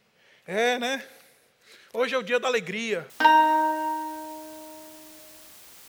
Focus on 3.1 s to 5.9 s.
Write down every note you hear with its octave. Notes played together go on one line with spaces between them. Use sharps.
D#4 A#5